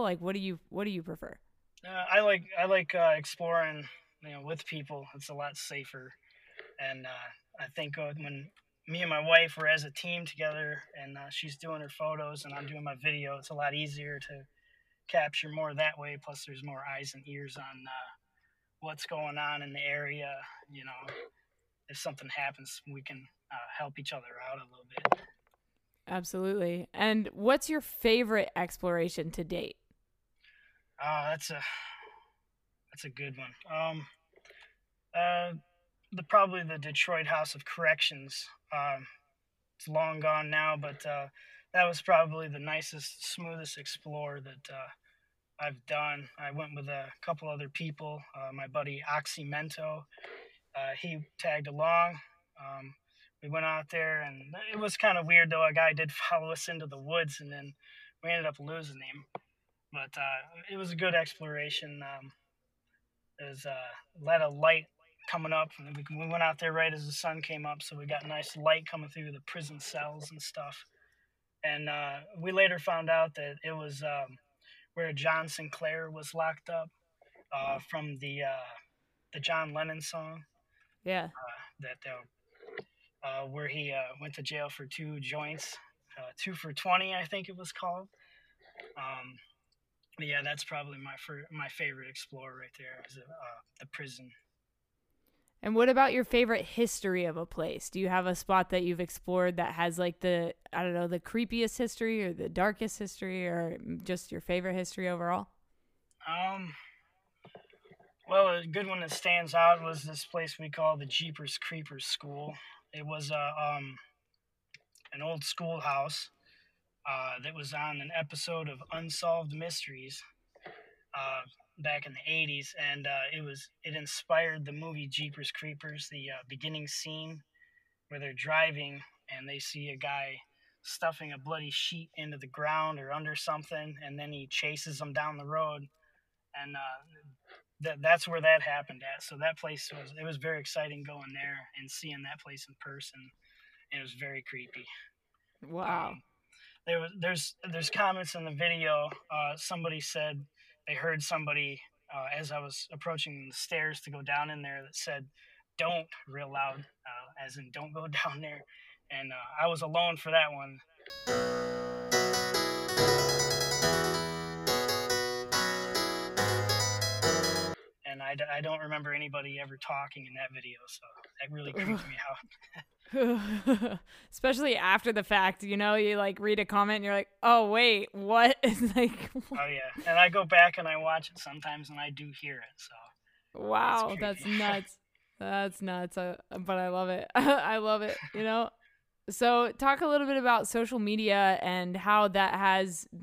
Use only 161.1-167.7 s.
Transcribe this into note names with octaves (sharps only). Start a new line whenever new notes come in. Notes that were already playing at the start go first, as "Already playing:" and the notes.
Already playing: C#5
B1 B2 B3
B2 F#3 B3 B4 E5
F#4 B4
E4 G#4
F#4
C#2 B2 B3 E4 G#4
F#4 B4
B4 E5
E5 G#5
F#5 B5
E5 G#5
E5 G#5
F#5 B5
E2 E3 B3 E5 G#5
F#4
F#4
E4
B2 B3 G#4 C#5
G#4 C#5
F#4 B4
B2 F#3 C#4 F#4 B4
E4 G#4
G#2 G#3 B3 F#4
F#4
G#4 C#5
F#5 B5
E5 G#5
F#2 E3 B3 F#5 B5
E5 G#5
G#5